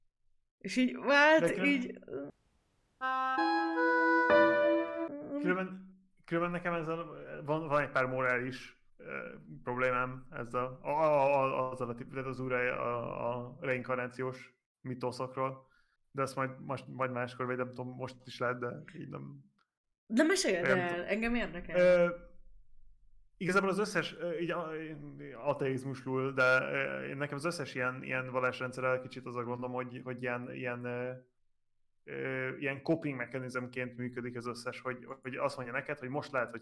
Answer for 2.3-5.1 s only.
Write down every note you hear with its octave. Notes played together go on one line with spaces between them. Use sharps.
C4
E4 G#5
B4
D5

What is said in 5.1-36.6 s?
Különben, különben nekem ezzel van, van egy pár morális uh, problémám ezzel, a, a, a, azzal a típusát az újra a, a reinkarnációs mitoszokról, de ezt majd, most, majd máskor, vagy nem tudom, most is lehet, de így nem... De meséld el, tudom. engem érdekel. Uh, igazából az összes, így ateizmusról, de uh, nekem az összes ilyen, ilyen vallásrendszerrel kicsit az a gondom, hogy, hogy ilyen, ilyen ilyen coping mechanizmként működik az összes, hogy, hogy azt mondja neked, hogy most lehet, hogy